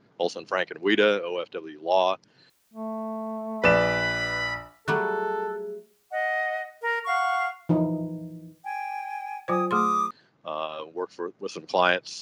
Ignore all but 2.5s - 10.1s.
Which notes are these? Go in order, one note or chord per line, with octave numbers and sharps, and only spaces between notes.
A3
A#1 B4 D5 B5 E7
F#3 G3 A3 G#4 A4 F#6
D#5 F#5
A#4
F5 F#5 C#6
E3 F3 D#4 E4
G5 G#5
F#3 F4 C5 G5 G#5 D#6
A3 G#4 C6 D6 D#6